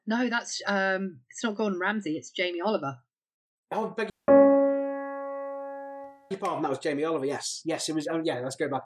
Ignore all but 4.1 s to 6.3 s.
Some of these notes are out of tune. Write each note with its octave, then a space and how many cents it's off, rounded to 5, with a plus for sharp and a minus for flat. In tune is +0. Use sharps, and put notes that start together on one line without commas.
C#4 +0